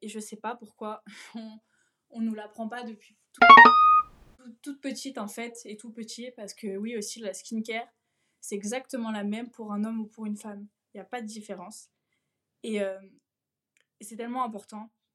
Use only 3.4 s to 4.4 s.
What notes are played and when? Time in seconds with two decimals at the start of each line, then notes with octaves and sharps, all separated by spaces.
3.42 F5
3.49 C#6
3.57 A#5
3.65 D#6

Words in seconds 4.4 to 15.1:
toute petite en fait et tout petit parce que oui aussi la skincare c'est exactement la même pour un homme ou pour une femme. Il n'y a pas de différence. Et, euh, et c'est tellement important